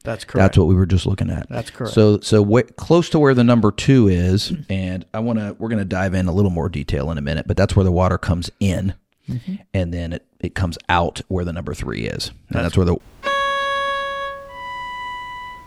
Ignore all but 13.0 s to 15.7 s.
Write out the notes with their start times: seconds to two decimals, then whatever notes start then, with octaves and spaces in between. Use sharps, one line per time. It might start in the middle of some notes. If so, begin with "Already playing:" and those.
13.24 C#5
14.52 B5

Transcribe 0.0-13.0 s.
That's correct. That's what we were just looking at. That's correct. So so wh- close to where the number two is, and I want to we're going to dive in a little more detail in a minute, but that's where the water comes in, Mm-hmm. and then it, it comes out where the number three is, and that's, where the